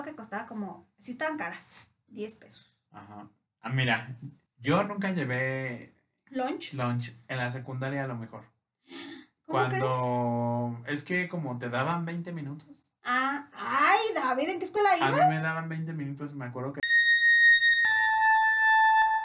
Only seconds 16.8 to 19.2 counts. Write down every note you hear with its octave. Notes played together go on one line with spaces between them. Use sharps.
A#6
A5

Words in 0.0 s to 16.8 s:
que costaba como, si estaban caras, 10 pesos. Ajá. Ah, mira, yo nunca llevé Lunch. lunch en la secundaria a lo mejor. ¿Cómo crees? Cuando es que como te daban 20 minutos. Ah, ay, David, ¿en qué escuela A mí ibas? me daban 20 minutos, me acuerdo que